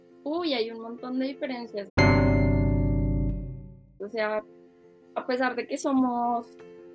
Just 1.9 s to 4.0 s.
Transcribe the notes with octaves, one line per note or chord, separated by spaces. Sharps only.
G1 C3 F#3 D4 C7